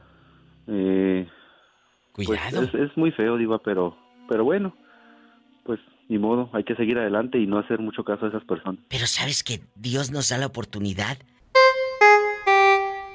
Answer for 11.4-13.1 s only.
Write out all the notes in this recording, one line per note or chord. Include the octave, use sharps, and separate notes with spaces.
C5
G#4
G4